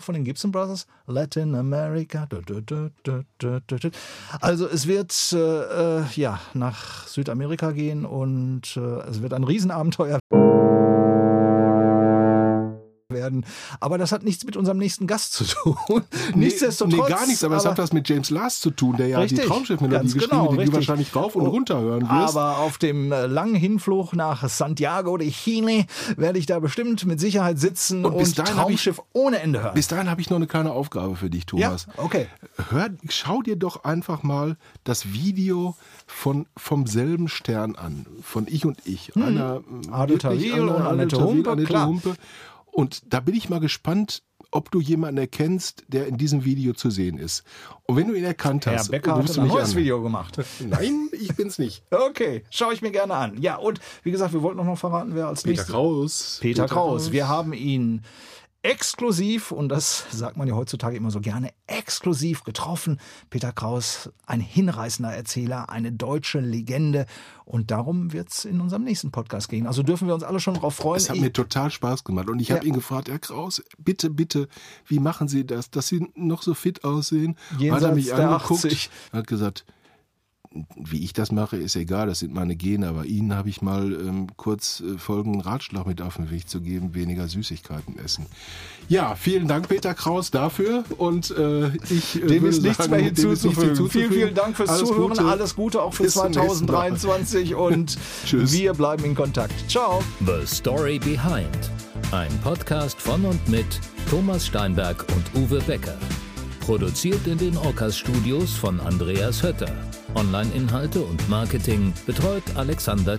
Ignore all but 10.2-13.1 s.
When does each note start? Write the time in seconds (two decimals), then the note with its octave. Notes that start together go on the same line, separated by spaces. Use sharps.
10.33 A2 C#3 G#3 A#4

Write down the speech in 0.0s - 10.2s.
von den Gibson Brothers? Latin America. Also es wird äh, äh, ja nach Südamerika gehen und äh, es wird ein Riesenabenteuer